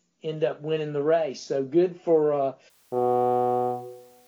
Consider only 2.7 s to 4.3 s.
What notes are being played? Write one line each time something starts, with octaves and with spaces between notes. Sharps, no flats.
B2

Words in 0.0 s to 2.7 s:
end up winning the race. So good for uh,